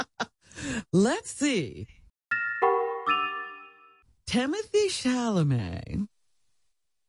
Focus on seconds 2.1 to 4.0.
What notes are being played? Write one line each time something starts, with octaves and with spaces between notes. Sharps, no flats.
F6 A6 A#6 E7
G4 A#4 F#5 G5 B5 C#6
D6 E6 A6 D#7 F7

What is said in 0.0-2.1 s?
Let's see.